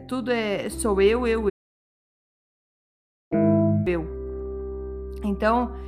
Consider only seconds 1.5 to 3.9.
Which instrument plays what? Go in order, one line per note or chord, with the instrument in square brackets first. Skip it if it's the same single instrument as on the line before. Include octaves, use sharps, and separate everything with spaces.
[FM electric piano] G#2 D#3 [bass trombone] E4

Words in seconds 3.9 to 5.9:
eu. Então,